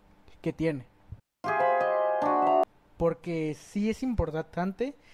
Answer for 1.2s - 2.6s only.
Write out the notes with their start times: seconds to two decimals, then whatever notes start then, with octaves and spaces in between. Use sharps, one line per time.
1.44 F4 G4 G#4
1.59 C5 B5
1.80 D#5
2.22 D4 F#4
2.42 E5 A#5